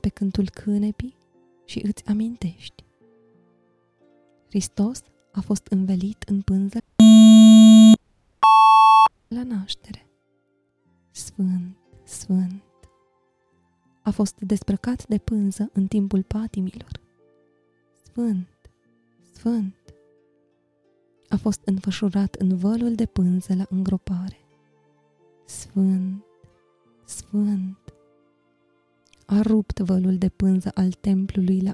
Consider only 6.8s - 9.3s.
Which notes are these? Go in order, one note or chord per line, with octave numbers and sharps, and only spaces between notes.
A3
A5 C#6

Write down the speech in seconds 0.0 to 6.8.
pe cântul cânepii și îți amintești. Hristos a fost învelit în pânză